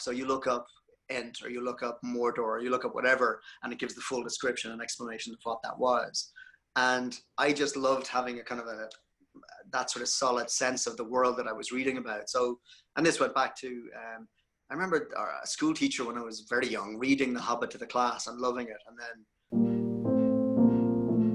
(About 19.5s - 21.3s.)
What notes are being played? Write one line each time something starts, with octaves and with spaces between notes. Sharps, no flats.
A#2 G3 A#3
A2 A3 C4
C2 A#2 F3 A#3
A#2 F3 A3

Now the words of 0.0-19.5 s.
So you look up Ent or you look up Mordor or you look up whatever, and it gives the full description and explanation of what that was. And I just loved having a kind of a that sort of solid sense of the world that I was reading about. So, and this went back to um, I remember a school teacher when I was very young reading The Hobbit to the class and loving it. And then